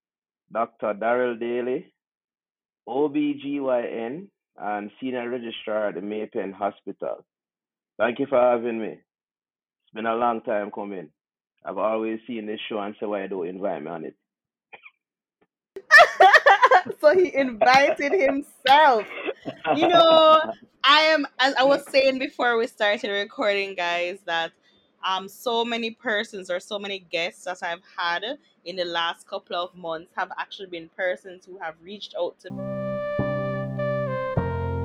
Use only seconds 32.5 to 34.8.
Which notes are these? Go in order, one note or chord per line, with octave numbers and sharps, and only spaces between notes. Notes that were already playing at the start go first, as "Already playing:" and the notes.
Already playing: C3 G3 C4
D5
C3 G3 D4
D5
C5
F2 C3 F3 A3 A#4